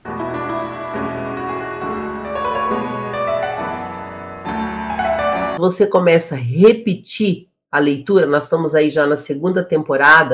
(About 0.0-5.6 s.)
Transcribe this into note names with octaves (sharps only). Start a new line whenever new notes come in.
E2 B2 G#3 B3 F#4
E4
D4
E4
E2 B2 G#3 C#4
F#4
G#4
F#4
D2 D3 G#3 F#4
D5
C#5
B4
C#5
B2 G#3 B3
D5
E5
F#5
F#2 E3 B3 A5
D2 D3 F#3 A5
G#5
F#5
E5
D5
F#3 C#4 D5